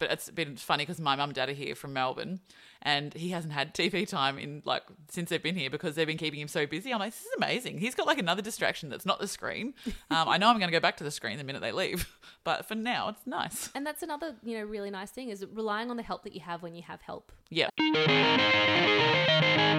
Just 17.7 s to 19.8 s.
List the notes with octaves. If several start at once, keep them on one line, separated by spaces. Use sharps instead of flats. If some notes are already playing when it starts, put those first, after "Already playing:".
D#4
D#3 A#4
C4 G#4
D#4 A#4
D#4 C5
D#4
D#4
F4
D#4 G#4
C3 A#4
D#3 C5
D#3 D#5
D#4 C5
D#3 G#4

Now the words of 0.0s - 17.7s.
But it's been funny because my mum and dad are here from Melbourne and he hasn't had TV time in like since they've been here because they've been keeping him so busy. I'm like, this is amazing. He's got like another distraction that's not the screen. Um, I know I'm going to go back to the screen the minute they leave. But for now, it's nice. and that's another you know really nice thing is relying on the help that you have when you have help Yeah.